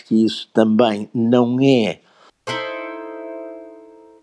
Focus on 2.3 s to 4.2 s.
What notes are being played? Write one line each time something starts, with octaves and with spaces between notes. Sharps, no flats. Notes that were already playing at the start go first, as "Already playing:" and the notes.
D#4 E4 A4 C5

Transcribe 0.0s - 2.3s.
que isso também não é,